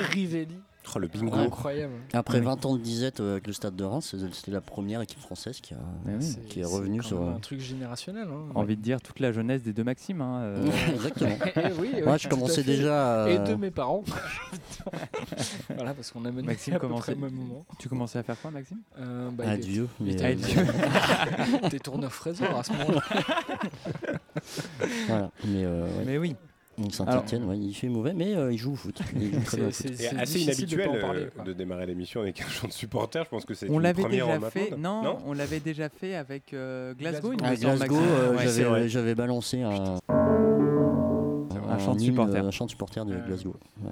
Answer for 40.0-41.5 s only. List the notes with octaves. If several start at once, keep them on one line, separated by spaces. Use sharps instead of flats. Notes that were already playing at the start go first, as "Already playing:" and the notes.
F#1
A3
D3
D3
F#1
F#1
D3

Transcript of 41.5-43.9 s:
chant de supporter. un chant de supporter de. Glasgow. Ouais.